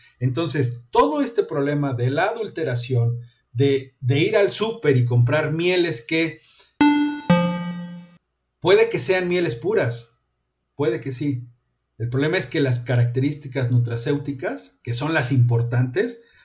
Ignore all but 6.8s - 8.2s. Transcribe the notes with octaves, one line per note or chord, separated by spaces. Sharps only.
D4
F3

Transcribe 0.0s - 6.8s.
Entonces, todo este problema de la adulteración, de, de ir al súper y comprar mieles que